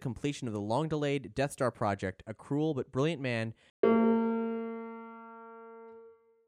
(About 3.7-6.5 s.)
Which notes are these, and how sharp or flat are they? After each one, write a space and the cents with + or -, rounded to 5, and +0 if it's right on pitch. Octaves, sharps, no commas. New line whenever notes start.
A#3 -40